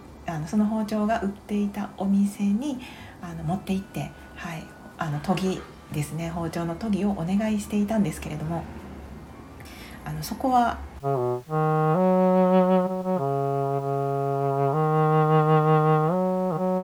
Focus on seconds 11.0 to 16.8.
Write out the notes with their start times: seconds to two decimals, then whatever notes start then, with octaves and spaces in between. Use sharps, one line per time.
11.02 C#3
11.18 B2
11.49 D#3
11.95 F#3
12.88 F#3
13.03 F#3
13.19 C#3
13.81 C#3
14.74 D#3
16.12 F#3
16.52 D#3
16.58 F#3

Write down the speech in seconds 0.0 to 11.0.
あのその包丁が売っていたお店にあの持って行って、はい、あの研ぎですね包丁の研ぎをお願いしていたんですけれどもあのそこは